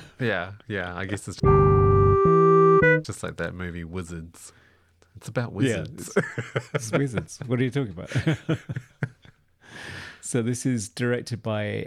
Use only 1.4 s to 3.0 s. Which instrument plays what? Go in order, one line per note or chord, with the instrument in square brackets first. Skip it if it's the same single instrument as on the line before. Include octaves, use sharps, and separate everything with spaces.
[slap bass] G1 D2 C3 [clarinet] G4
[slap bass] E3
[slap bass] D#3 [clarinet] B4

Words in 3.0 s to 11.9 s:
just like that movie Wizards. It's about Yeah, wizards. It's wizards. What are you talking about? so this is directed by